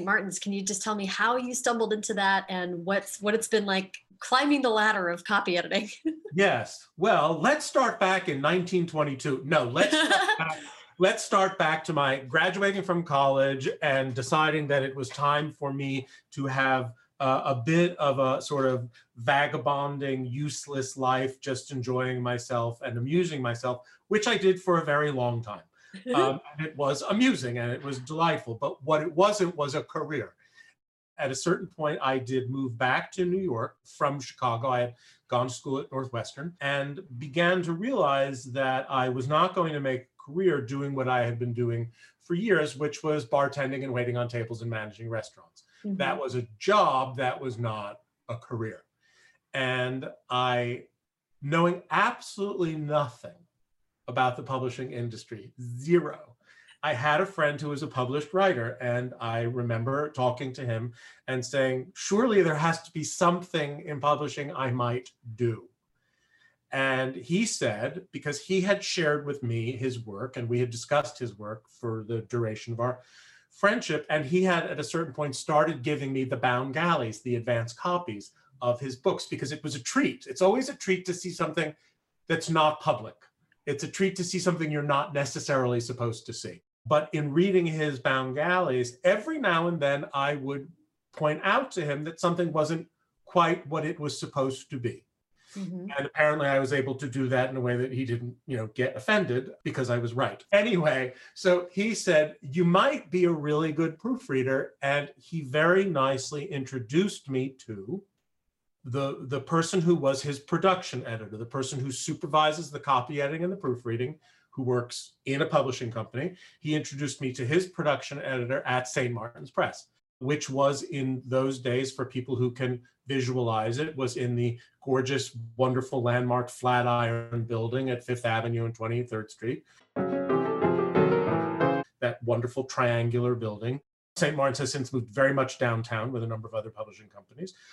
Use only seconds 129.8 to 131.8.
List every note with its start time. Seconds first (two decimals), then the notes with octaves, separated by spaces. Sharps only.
129.96 C#3 F#3 C#4
130.12 C#4
130.29 C3 E3 G4
130.45 A4
130.62 C3 F3 G#4
130.79 G4
130.95 C3 D#3 F#3 A4
131.11 A#4
131.27 A2 E3
131.60 C#3 E3 C5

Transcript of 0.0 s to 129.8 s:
Martin's. Can you just tell me how you stumbled into that and what's what it's been like climbing the ladder of copy editing? yes. Well, let's start back in 1922. No, let's start back, let's start back to my graduating from college and deciding that it was time for me to have uh, a bit of a sort of vagabonding, useless life, just enjoying myself and amusing myself, which I did for a very long time. Um, and it was amusing and it was delightful. But what it wasn't was a career. At a certain point, I did move back to New York from Chicago. I had gone to school at Northwestern and began to realize that I was not going to make a career doing what I had been doing for years, which was bartending and waiting on tables and managing restaurants. Mm-hmm. That was a job, that was not a career. And I, knowing absolutely nothing about the publishing industry, zero. I had a friend who was a published writer, and I remember talking to him and saying, Surely there has to be something in publishing I might do. And he said, because he had shared with me his work and we had discussed his work for the duration of our friendship. And he had, at a certain point, started giving me the bound galleys, the advanced copies of his books, because it was a treat. It's always a treat to see something that's not public. It's a treat to see something you're not necessarily supposed to see. But in reading his bound galleys, every now and then I would point out to him that something wasn't quite what it was supposed to be. Mm-hmm. And apparently I was able to do that in a way that he didn't, you know, get offended because I was right. Anyway, so he said, "You might be a really good proofreader." And he very nicely introduced me to the the person who was his production editor, the person who supervises the copy editing and the proofreading, who works in a publishing company. He introduced me to his production editor at St. Martin's Press which was in those days for people who can visualize it was in the gorgeous wonderful landmark flatiron building at fifth avenue and 23rd street